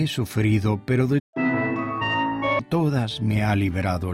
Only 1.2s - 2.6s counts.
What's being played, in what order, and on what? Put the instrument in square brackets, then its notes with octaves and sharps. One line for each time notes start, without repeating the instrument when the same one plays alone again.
[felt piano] C3 E3 B3 [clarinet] E5
[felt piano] A2 [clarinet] A3
[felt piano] C#6 D#6
[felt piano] A1 [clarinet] A#5
[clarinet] C#4
[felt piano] D4 C#5 D5 [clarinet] C#6